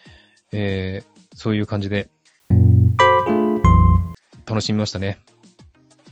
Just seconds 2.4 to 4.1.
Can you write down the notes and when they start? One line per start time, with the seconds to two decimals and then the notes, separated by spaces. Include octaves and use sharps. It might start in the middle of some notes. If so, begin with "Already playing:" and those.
2.50 F#2 A#2
2.99 F#4 A4 C5 B5 C6 D6
3.26 A3 D4 F4 G#4
3.64 A#1 F2 E3 F#3 C6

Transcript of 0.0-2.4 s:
えー、そういう感じで